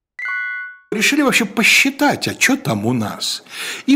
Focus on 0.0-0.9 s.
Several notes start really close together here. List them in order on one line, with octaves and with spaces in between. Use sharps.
B6 C7 F#6 C#6